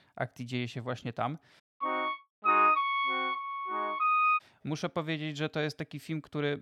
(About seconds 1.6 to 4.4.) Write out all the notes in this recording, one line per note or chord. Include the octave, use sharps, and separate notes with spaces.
C4 D#4 F#4 C#6
G#3 D#4 F#4 D#6
C#6
C4 F#4
C#6
G#3 D#4 F#4
D#6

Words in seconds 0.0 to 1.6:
akcji dzieje się właśnie tam.